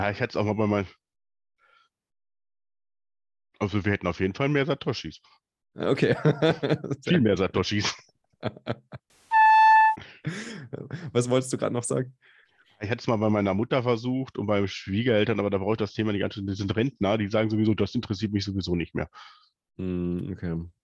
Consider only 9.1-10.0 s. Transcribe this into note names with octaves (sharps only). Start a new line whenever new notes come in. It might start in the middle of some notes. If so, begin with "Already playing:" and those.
A5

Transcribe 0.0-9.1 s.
Ja, ich hätte es auch mal bei meinen. Also, wir hätten auf jeden Fall mehr Satoshis. Okay. Viel mehr Satoshis.